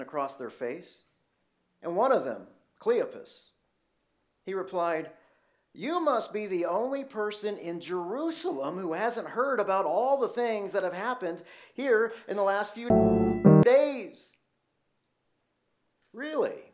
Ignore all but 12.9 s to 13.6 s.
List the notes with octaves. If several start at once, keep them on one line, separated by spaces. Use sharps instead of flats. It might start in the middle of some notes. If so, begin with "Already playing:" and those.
Already playing: A#1 A2 F#3 A3 E5
D#3 G3